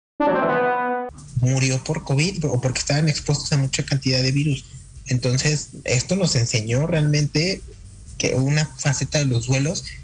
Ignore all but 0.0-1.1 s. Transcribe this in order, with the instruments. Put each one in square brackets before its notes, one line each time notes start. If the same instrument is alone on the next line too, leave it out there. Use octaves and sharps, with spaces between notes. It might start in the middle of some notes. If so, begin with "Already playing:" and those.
[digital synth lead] D4
F#3
C4
E3
B3